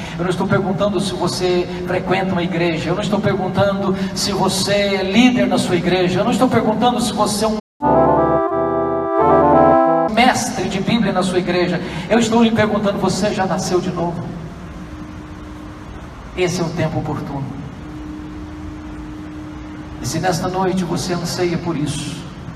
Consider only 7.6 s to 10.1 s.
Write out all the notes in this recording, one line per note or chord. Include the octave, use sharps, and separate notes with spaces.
D2 C3 E3 B3 D4
C4 E4
D4 F4
E4 G4
F4
E2 C3 E3 E4 G4
E2 D3 F4 A4
E4 G4
D4 F4
C4 E4
E3